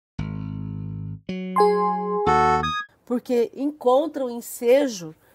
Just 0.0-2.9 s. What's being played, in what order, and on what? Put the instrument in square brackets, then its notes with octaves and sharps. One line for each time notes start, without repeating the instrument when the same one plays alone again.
[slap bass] G#1
F#3
[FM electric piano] G#4 G#5 C6
[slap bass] D#2 [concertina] F#4 A4
[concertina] D#6 [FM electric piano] G#6